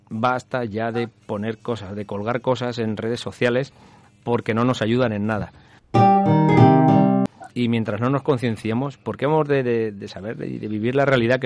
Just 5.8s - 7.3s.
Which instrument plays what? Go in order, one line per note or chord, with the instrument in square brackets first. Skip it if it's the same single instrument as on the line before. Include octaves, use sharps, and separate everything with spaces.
[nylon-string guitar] G3 G4
D#3
G#4
C3 G4
G3